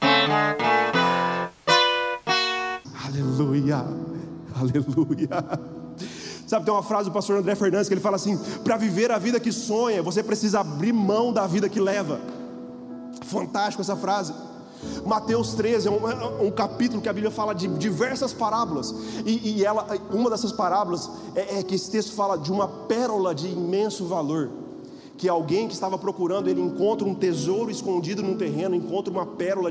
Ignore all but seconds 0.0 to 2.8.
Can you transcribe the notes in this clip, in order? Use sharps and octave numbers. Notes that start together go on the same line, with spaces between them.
C#3 A3 C4
D3 G#3
A#2 A3
F2 C3 B4
F4 B4 D5
A#3 F#4